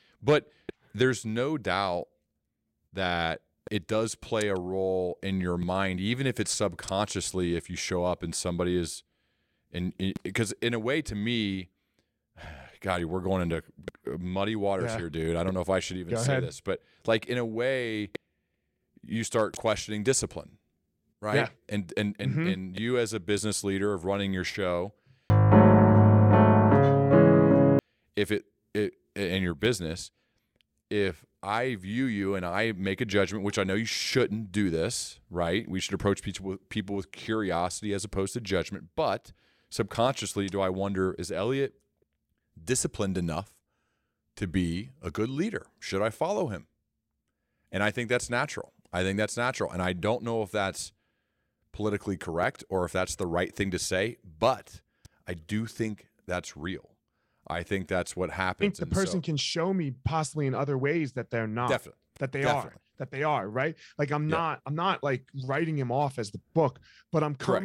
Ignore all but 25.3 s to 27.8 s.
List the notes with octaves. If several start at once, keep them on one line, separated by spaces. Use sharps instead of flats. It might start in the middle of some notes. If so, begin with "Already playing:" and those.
Already playing: G#1
G#2 F#3 A3
G#1
G#2 F#3 A3
C#3
E3 G#3 C#4
C#3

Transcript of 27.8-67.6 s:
if it it in your business, if I view you and I make a judgment, which I know you shouldn't do this, right? We should approach people with people with curiosity as opposed to judgment. But subconsciously, do I wonder is Elliot disciplined enough to be a good leader? Should I follow him? And I think that's natural. I think that's natural. And I don't know if that's politically correct or if that's the right thing to say, but I do think that's real. I think that's what I think happens. the And so- person can show me possibly in other ways that they're not definitely. that they definitely. are that they are right like i'm Yeah. not i'm not like writing him off as the book but i'm Correct.